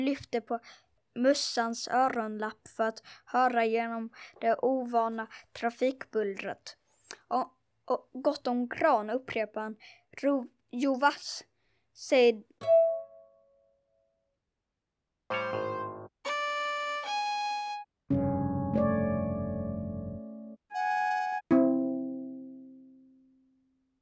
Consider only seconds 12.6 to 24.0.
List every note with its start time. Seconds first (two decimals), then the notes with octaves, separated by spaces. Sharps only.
12.61 C#5 E5
15.30 A2 G3 C5 C#5
15.53 G#1 A2
16.25 D5
17.05 G#5
18.10 F1 G2 C#3 C#4
18.74 A3 C#5 D5
20.74 F#5 G#5
21.51 C4 E4